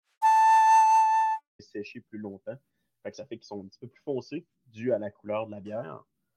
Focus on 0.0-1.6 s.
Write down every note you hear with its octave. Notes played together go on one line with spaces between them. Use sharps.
A5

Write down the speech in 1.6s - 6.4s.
séchés plus longtemps. Fait que ça fait qu'ils sont un petit peu plus foncés, dû à la couleur de la bière.